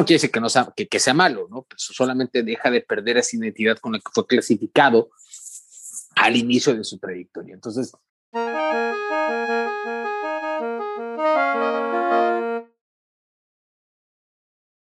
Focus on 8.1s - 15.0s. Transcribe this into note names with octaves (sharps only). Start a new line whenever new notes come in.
A#3 A#5
G#5
D#4 G5
A#3 G#5
G#4
D#4
A#3
A#3
G#4
A#3
G#4
D#4
D#4
A#3
G#4
A#3
D#4
D#5
C#4 F5
A#3
D#5
C#4
F4
A#3 D#5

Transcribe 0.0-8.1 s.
no quiere decir que, no sea, que, sea malo, ¿no? Pues solamente deja de perder esa identidad con la que fue clasificado al inicio de su trayectoria. Entonces,